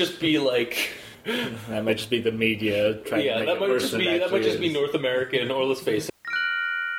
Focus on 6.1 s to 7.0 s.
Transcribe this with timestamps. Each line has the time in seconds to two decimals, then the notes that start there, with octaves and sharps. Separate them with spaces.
6.25 A#6
6.28 F6
6.30 D7
6.33 F#6
6.36 F#7